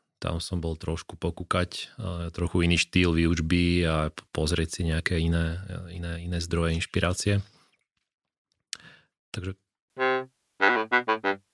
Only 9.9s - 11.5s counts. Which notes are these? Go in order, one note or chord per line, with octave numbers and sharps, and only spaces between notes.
C3
G2
B2
A2
B2
A2
G2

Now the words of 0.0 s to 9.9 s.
Tam som bol trošku pokúkať, eh, trochu iný štýl výučby a pozrieť si nejaké iné, iné, iné zdroje inšpirácie. Takže